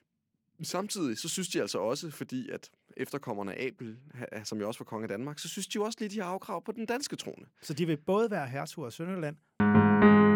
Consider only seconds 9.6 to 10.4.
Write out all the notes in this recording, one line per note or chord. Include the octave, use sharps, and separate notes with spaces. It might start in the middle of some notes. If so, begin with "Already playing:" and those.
Already playing: G#2
G#2
G#3